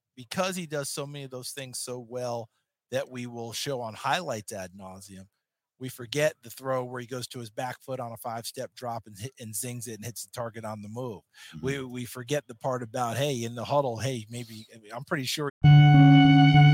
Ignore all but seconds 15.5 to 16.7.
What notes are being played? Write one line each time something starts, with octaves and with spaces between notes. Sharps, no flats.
D3 F#5
C#4
D3
D3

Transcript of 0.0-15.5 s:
because he does so many of those things so well that we will show on highlights ad nauseum. We forget the throw where he goes to his back foot on a five step drop and hit and zings it and hits the target on the move. We we forget the part about hey in the huddle, hey maybe I'm pretty sure